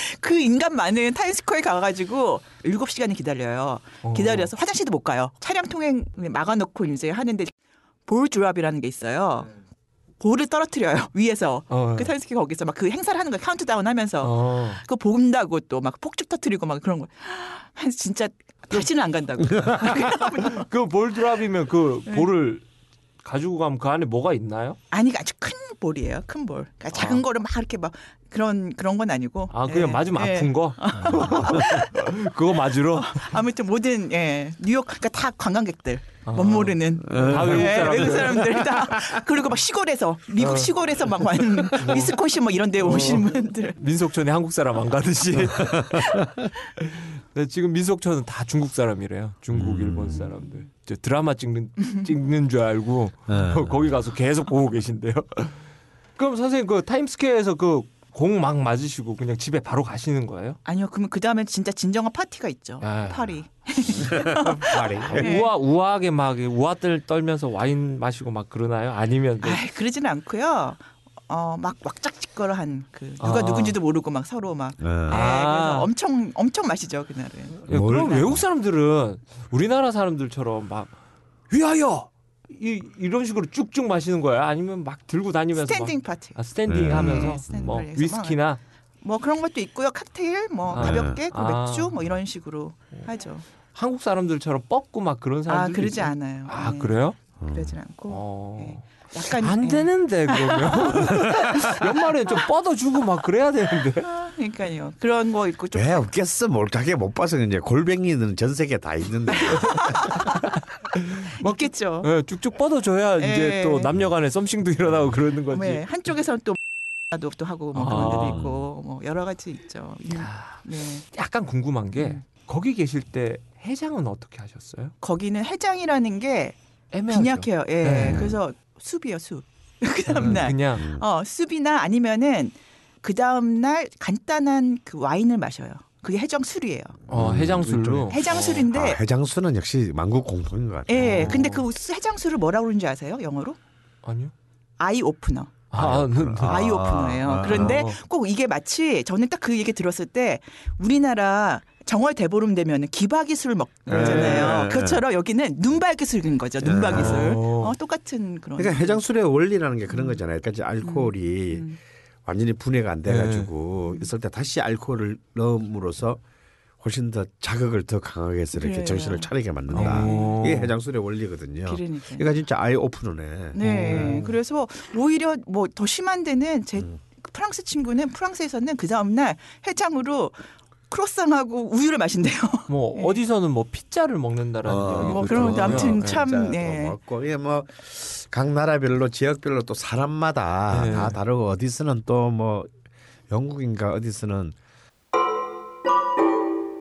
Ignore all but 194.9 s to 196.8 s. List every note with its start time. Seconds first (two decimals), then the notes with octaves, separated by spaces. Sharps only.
195.13 F4 A4 B4 F#5 C6 E6
195.85 F4 C5 B5 D6
196.17 E4 F4 G4 A4 D5 G5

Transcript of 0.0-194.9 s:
그 인간 많은 타임스퀘어에 가가지고 7시간을 기다려요. 어. 기다려서 화장실도 못 가요. 차량 통행 막아놓고 이제 하는데 ball drop이라는 게 있어요. 볼을 떨어뜨려요 위에서 어. 그 타임스퀘어 거기서 막 그 행사를 하는 거 카운트다운 하면서 어. 그거 본다고 또 막 폭죽 터트리고 막 그런 거한 진짜 다시는 안 간다고 그 볼 드랍이면 그 네. 볼을 가지고 가면 그 안에 뭐가 있나요? 아니 아주 큰 볼이에요 큰 볼. 그러니까 작은 거를 막 이렇게 막 그런 그런 건 아니고. 아, 그냥 예, 맞으면 예. 아픈 거? 그거 맞으러? 아무튼 모든 예 뉴욕 그러니까 다 관광객들 아. 못 모르는 다 외국 예, 사람들. 외국 사람들 다 그리고 막 시골에서 미국 어. 시골에서 막완 위스콘신 뭐 이런 데 오신 분들 민속촌에 한국 사람 안 가듯이. 네, 지금 민속촌은 다 중국 사람이래요. 중국, 일본 사람들. 저 드라마 찍는, 찍는 줄 알고 네. 거기 가서 계속 보고 계신데요. 그럼 선생님 그 타임스퀘어에서 그 공 막 맞으시고 그냥 집에 바로 가시는 거예요? 아니요 그러면 그 다음에 진짜 진정한 파티가 있죠 아. 파리 말이. 네. 우아, 우아하게 막 우아들 떨면서 와인 마시고 막 그러나요? 아니면 그- 아 그러지는 않고요 어 막 왁자지껄한 그 누가 아. 누군지도 모르고 막 서로 막 네. 네, 아. 그래서 엄청 엄청 마시죠 그날은 예, 뭘- 그럼 외국 사람들은 우리나라 사람들처럼 막 위하여 이, 이런 식으로 쭉쭉 마시는 거예요? 아니면 막 들고 다니면서 standing 막, 파티 아, standing 네. 하면서 네, standing 뭐 위스키나 뭐 그런 것도 있고요 칵테일 뭐 아. 가볍게 그 아. 맥주 뭐 이런 식으로 하죠 한국 사람들처럼 뻗고 막 그런 아 사람들 그러지 않아요 아 네, 그래요? 그러진 않고 어. 네. 약간 안 예. 되는데 그러면 연말에 좀 뻗어주고 막 그래야 되는데 아, 그러니까요 그런 거 있고 좀 왜 없겠어? 몰카게 못 봐서 이제 골뱅이는 전 세계 다 있는데. 있겠죠 예, 쭉쭉 뻗어줘야 이제 예. 또 남녀간에 썸씽도 일어나고 그러는 거지. 네, 한쪽에서는 또 나도 또 하고 뭐 그런 아. 데도 있고 뭐 여러 가지 있죠. 음, 네. 약간 궁금한 게 음. 거기 계실 때 해장은 어떻게 하셨어요? 거기는 해장이라는 게 애매하죠. 빈약해요. 예. 네. 그래서 숲이요, 숲. 그 음, 다음 날. 그냥 어, 숲이나 아니면은 그 다음 날 간단한 그 와인을 마셔요. 그게 해장 술이에요. 어, 해장술로 해장 술인데 아, 해장수는 역시 만국 공통인 것 같아요. 예. 근데 그 해장 술을 뭐라고 그러는지 아세요? 영어로? 아니요. 아이 오프너. 아, 네. 아, 아이 오프너예요. 아. 그런데 꼭 이게 마치 저는 딱 그 얘기 들었을 때 우리나라 정월 대보름 되면 기바기 술 먹잖아요. 네. 그것처럼 여기는 눈박이 술인 거죠. 눈박이 술. 어. 어, 똑같은 그런. 그러니까 해장술의 원리라는 게 그런 거잖아요. 그러니까 알코올이 음. 완전히 분해가 안 네. 돼가지고 있을 때 다시 알코올을 넣음으로써 훨씬 더 자극을 더 강하게 해서 이렇게 그래요. 정신을 차리게 만든다. 어. 이게 해장술의 원리거든요. 그러니까요. 그러니까 진짜 아예 오픈러네. 네. 그래서 오히려 뭐 더 심한 데는 제 음. 프랑스 친구는 프랑스에서는 그 다음날 해장으로 크로상하고 우유를 마신대요. 뭐 예. 어디서는 뭐 피자를 먹는다라는 어, 뭐 그런 것도 아무튼 있더라고요. 참 네. 또 먹고 이게 뭐 각 나라별로 지역별로 또 사람마다 네. 다 다르고 어디서는 또 뭐 영국인가 어디서는